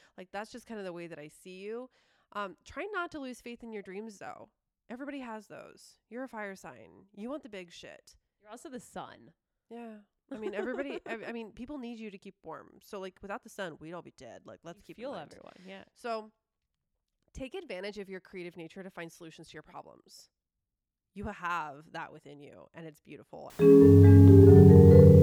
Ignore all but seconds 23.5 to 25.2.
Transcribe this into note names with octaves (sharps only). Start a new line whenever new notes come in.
E3 G#3 C#4 G#4
G2 A4
E3 G#3 C#4
F2 G4
G#4
D3 F#3
A4
F2 A#4
D3 F#3 B4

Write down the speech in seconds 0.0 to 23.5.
Like that's just kind of the way that I see you. Um, try not to lose faith in your dreams, though. Everybody has those. You're a fire sign. You want the big shit. You're also the sun. Yeah. I mean, everybody, I, I mean, people need you to keep warm. So, like, without the sun, we'd all be dead. Like, let's You keep in feel everyone. Yeah. So, take advantage of your creative nature to find solutions to your problems. You have that within you, and it's beautiful.